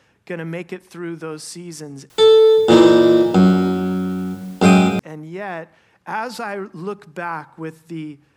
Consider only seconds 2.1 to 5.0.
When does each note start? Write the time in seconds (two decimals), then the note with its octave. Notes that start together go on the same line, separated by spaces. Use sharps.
2.18 A4
2.68 A#2 E3 A#3 D#4 E4
3.35 F#2
4.62 F#2 G#3 F5 G5 D#6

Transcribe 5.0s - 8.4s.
And yet, as I look back with the